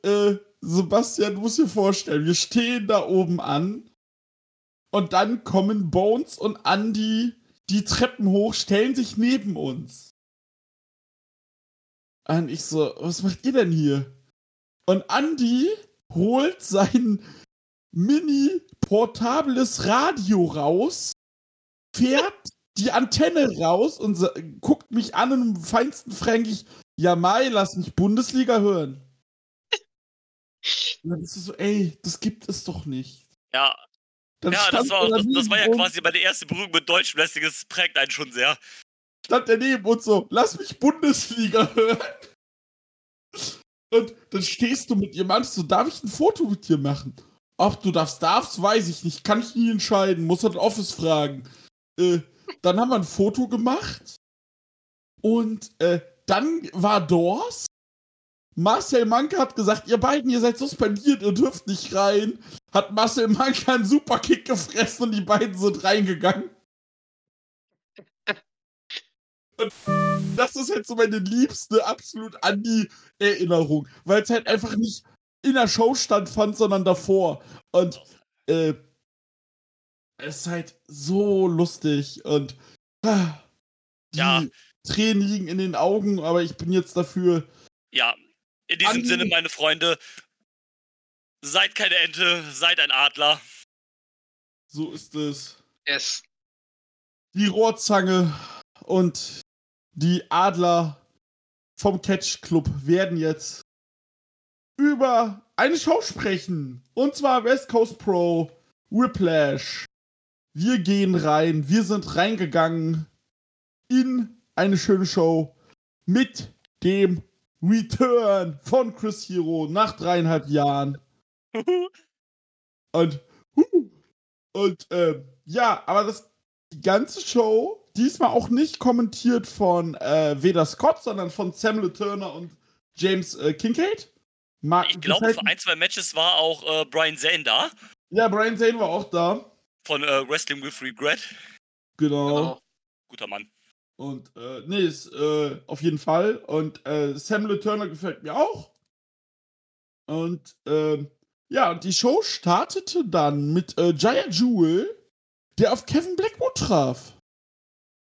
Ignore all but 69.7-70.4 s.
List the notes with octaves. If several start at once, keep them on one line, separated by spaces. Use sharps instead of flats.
D#3 G3 D5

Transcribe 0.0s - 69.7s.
äh, Sebastian, du musst dir vorstellen, wir stehen da oben an und dann kommen Bones und Andy die Treppen hoch, stellen sich neben uns. Und ich so, was macht ihr denn hier? Und Andy holt sein mini portables Radio raus, fährt die Antenne raus und guckt mich an und im feinsten Fränkisch, ja Mai, lass mich Bundesliga hören. Und dann ist es so, ey, das gibt es doch nicht. Ja. Dann ja, das war, das, das war ja quasi meine erste Berührung mit Deutschem Wrestling, das prägt einen schon sehr. Stand daneben und so, lass mich Bundesliga hören. Und dann stehst du mit ihr, meinst du, darf ich ein Foto mit dir machen? Ob du das darfst, weiß ich nicht. Kann ich nie entscheiden. Muss halt Office fragen. Äh, dann haben wir ein Foto gemacht. Und äh, dann war Dors. Marcel Manke hat gesagt, ihr beiden, ihr seid suspendiert, ihr dürft nicht rein. Hat Marcel Manke einen Superkick gefressen und die beiden sind reingegangen. Und